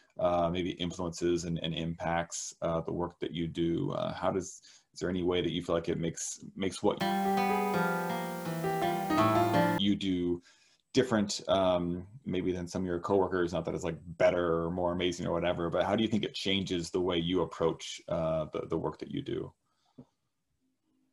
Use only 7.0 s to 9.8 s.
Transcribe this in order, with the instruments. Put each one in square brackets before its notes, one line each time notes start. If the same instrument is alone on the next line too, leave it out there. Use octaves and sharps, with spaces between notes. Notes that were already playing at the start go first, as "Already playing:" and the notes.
[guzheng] G3 [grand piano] F4
[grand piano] G4
[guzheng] B3
[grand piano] G#4
[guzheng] F3 [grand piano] G4
[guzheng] A#3
E3
[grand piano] G4
[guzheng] G3 [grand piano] F4
[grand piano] D#4
[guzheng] A2 [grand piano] E4
[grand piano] F4
[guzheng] F3 [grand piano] D4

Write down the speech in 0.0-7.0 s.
uh, maybe influences and, and impacts uh, the work that you do? Uh, how does, is there any way that you feel like it makes, makes what